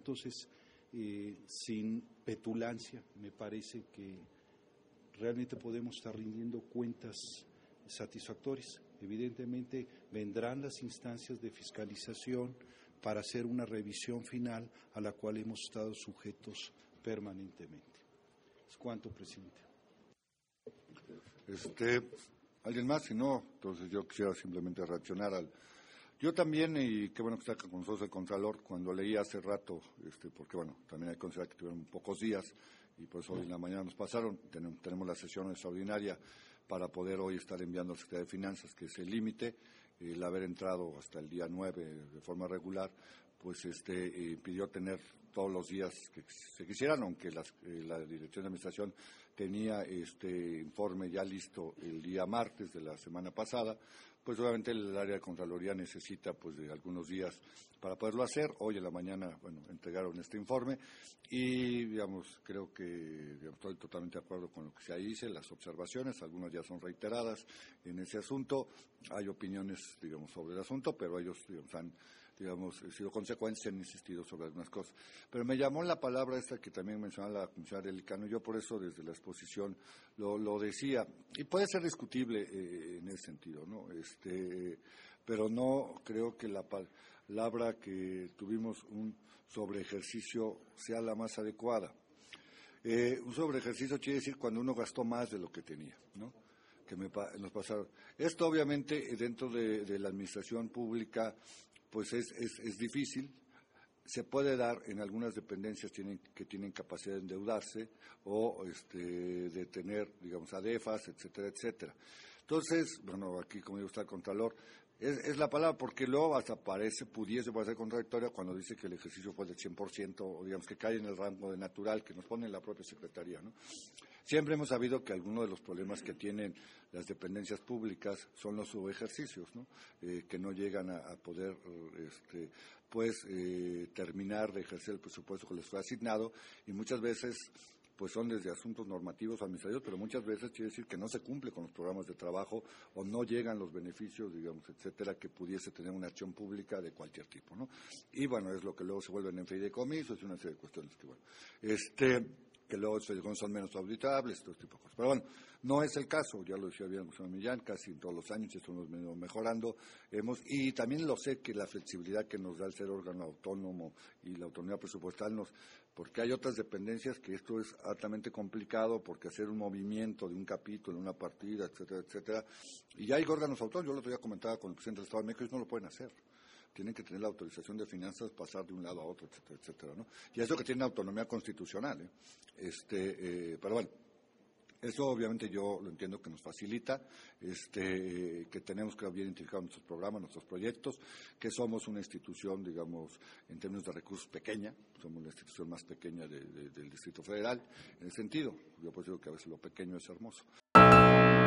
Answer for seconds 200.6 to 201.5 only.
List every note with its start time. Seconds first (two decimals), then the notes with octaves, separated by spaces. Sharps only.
200.75 B1 E6
200.92 E6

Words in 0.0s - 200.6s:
Entonces, eh, sin petulancia, me parece que realmente podemos estar rindiendo cuentas satisfactorias. Evidentemente vendrán las instancias de fiscalización para hacer una revisión final a la cual hemos estado sujetos permanentemente. Es cuanto, presidente. Este, ¿Alguien más? Si no, entonces yo quisiera simplemente reaccionar al... Yo también, y qué bueno que está con nosotros el Contralor, cuando leí hace rato, este, porque bueno, también hay que considerar que tuvieron pocos días, y por eso hoy en la mañana nos pasaron, tenemos la sesión extraordinaria para poder hoy estar enviando al Secretaría de Finanzas, que es el límite, el haber entrado hasta el día 9 de forma regular, pues este eh, pidió tener todos los días que se quisieran, aunque eh, la Dirección de Administración tenía este informe ya listo el día martes de la semana pasada, pues obviamente el área de Contraloría necesita pues de algunos días para poderlo hacer. Hoy en la mañana, bueno, entregaron este informe y, digamos, creo que estoy totalmente de acuerdo con lo que se dice, las observaciones, algunas ya son reiteradas en ese asunto. Hay opiniones, digamos, sobre el asunto, pero ellos, digamos, han digamos, sido consecuencias, han insistido sobre algunas cosas. Pero me llamó la palabra esta que también mencionaba la comisaria Delicano, yo por eso desde la exposición lo, lo decía, y puede ser discutible eh, en ese sentido, ¿no? Este, pero no creo que la palabra que tuvimos un sobre ejercicio sea la más adecuada. Eh, un sobre ejercicio quiere decir cuando uno gastó más de lo que tenía, ¿no? que me, nos pasaron. Esto obviamente dentro de, de, la administración pública pues es, es, es difícil, se puede dar en algunas dependencias tienen, que tienen capacidad de endeudarse o este, de tener, digamos, ADEFAS, etcétera, etcétera. Entonces, bueno, aquí como digo está el Contralor, es, la palabra porque luego hasta parece, pudiese parecer contradictoria cuando dice que el ejercicio fue del 100% o digamos que cae en el rango de natural que nos pone la propia Secretaría, ¿no? Siempre hemos sabido que algunos de los problemas que tienen las dependencias públicas son los subejercicios, ¿no? Eh, que no llegan a, poder, este, pues, eh, terminar de ejercer el presupuesto que les fue asignado y muchas veces pues son desde asuntos normativos administrativos, pero muchas veces quiere decir que no se cumple con los programas de trabajo o no llegan los beneficios, digamos, etcétera, que pudiese tener una acción pública de cualquier tipo, ¿no? Y bueno, es lo que luego se vuelven en fideicomisos y una serie de cuestiones que, bueno, este, que luego son menos auditables, todo tipo de cosas. Pero bueno, no es el caso, ya lo decía bien José Millán, casi en todos los años venido mejorando. Hemos, y también lo sé que la flexibilidad que nos da el ser órgano autónomo y la autonomía presupuestal nos, porque hay otras dependencias que esto es altamente complicado, porque hacer un movimiento de un capítulo, una partida, etcétera, etcétera, y hay órganos autónomos, yo lo otro día comentaba con el presidente del Estado de México, ellos no lo pueden hacer tienen que tener la autorización de finanzas, pasar de un lado a otro, etcétera, etcétera, ¿no? Y eso que tiene autonomía constitucional, ¿eh? Este, eh, pero bueno, eso obviamente yo lo entiendo que nos facilita, este, que tenemos que bien identificar nuestros programas, nuestros proyectos, que somos una institución, digamos, en términos de recursos pequeña, somos la institución más pequeña del Distrito Federal, en el sentido, yo pues digo que a veces lo pequeño es hermoso,